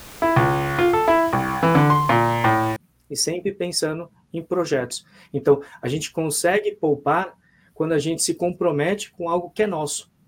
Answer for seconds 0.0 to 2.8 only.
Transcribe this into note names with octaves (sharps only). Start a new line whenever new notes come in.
E4
C#2
F4
A4
E4
C2
E3
D3
C6
A#2
A2